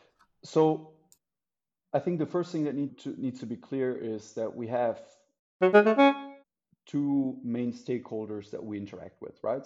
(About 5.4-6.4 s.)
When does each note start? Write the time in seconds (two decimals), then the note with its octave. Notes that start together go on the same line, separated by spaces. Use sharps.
5.62 F#3
5.74 G#3
5.86 A3
5.98 C#4